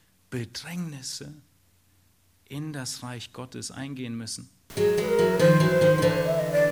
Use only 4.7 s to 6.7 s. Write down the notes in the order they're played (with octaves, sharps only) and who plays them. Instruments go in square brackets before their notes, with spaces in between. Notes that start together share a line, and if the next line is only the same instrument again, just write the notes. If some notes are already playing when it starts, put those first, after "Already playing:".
[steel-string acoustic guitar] F#3 G#3 [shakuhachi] G#4
[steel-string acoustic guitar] F#3 G#3 [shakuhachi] B4
[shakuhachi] A#4
[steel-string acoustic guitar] E3 F#3
[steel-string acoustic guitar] D#3 F3 [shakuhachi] C5
[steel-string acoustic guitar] E3 F#3
D#3 F3
D#3
D3 E3
[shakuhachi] E5
D#5
D5